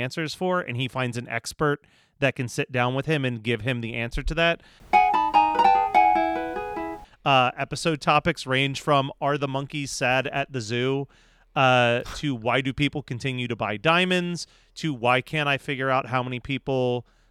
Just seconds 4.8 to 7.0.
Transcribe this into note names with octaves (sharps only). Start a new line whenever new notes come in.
G#4 F#5 G#5
D#4 A5 B5
D#4 G#5 A#5
B4 A#5
G5 A5
G#4
E4 F#5 G#5
E4
B4
G#4
E4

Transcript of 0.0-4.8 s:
answers for, and he finds an expert that can sit down with him and give him the answer to that.